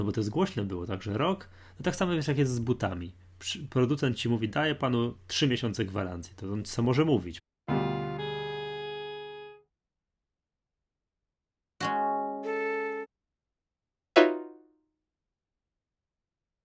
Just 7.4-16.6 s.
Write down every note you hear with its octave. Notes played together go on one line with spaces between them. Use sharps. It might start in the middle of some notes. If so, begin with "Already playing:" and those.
D2 B2 G3 F4
G#4
G#3 C#4 F#4
A4
D#4 F4 F#4 B4 C#5 E5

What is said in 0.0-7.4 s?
bo to jest głośne było, także rok. No tak samo jest jak jest z butami. Producent ci mówi, daje panu trzy miesiące gwarancji. To on co może mówić,